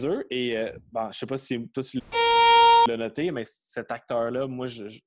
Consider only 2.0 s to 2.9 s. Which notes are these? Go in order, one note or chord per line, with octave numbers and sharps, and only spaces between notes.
A#4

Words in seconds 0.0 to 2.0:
eux et euh, bon, je sais pas si toi tu